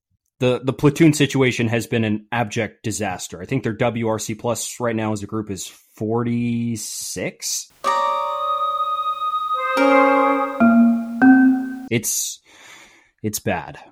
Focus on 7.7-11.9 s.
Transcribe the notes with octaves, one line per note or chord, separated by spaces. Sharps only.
C#5 D5 A#5 D#6
C5
C#4 A#4
A#3
C4